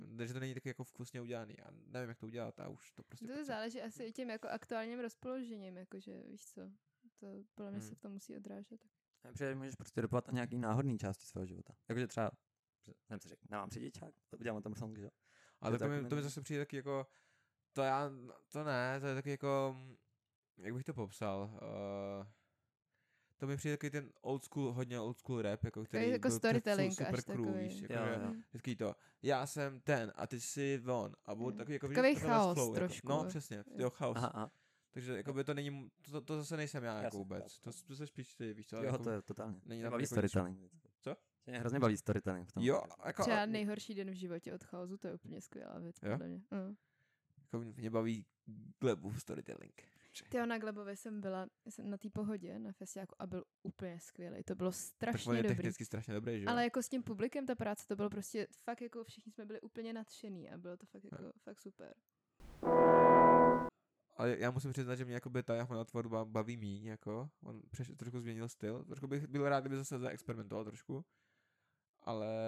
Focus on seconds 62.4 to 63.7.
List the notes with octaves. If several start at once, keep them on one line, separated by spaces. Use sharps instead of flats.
G#1 B2 E3 B3 C4 B4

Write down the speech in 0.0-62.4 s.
že, že to není taky jako vkusně udělaný, a nevím, jak to udělat, a už to prostě To potřebuji. záleží asi i tím jako aktuálním rozpoložením, jakože víš co, to podle mě Hmm. se v tom musí odrážet. Já přijde, že můžeš prostě dopovat na nějaký náhodný části svého života. Jakože třeba, jsem si řekl, nemám řidičák, to udělám o tom song, že jo. Ale Je to, mi, tak to mi zase přijde taky jako, to já, to ne, to je taky jako, mm, jak bych to popsal, uh, to mi přijde taky ten old school, hodně old school rap, jako který jako byl storytelling su- super až crew, takový. víš, jako, Jo, že, jo. vždycky to, já jsem ten a ty jsi on, a byl takový jako, Takový takový chaos flow, trošku. Jako, no přesně, jo, chaos. Aha, aha. Takže jako by to není, to, to zase nejsem já, jako Jasně, vůbec, to, to se spíš ty, víš co, Jo, jako, to je totálně. není tam baví jako storytelling. Co? Že Mě hrozně baví storytelling v tom. jo, jako, Třeba nejhorší den v životě od chaosu, to je úplně skvělá věc, Jo? podle mě. Mm. jako mě baví Glebův storytelling. Ty na Glebově jsem byla jsem na té pohodě na festiáku a byl úplně skvělý. To bylo Tak on strašně je dobrý. technicky strašně dobrý, že jo? Ale jako s tím publikem ta práce, to bylo prostě fakt jako všichni jsme byli úplně nadšený a bylo to fakt jako fakt super.